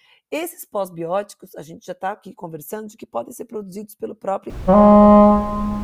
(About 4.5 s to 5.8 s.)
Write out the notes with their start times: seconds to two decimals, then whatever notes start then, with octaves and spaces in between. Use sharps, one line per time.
4.68 F#3
4.74 G#3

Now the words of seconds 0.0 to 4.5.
Esses pós-bióticos, a gente já está aqui conversando de que podem ser produzidos pelo próprio